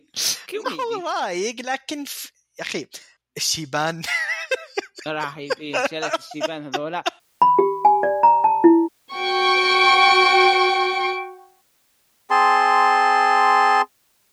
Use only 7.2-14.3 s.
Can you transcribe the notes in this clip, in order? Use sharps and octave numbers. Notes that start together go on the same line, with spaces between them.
B5
G4
G#5
D5
A#5
A5
E4
F#4 G5 C#6 D7
C4 G#4 A5 C6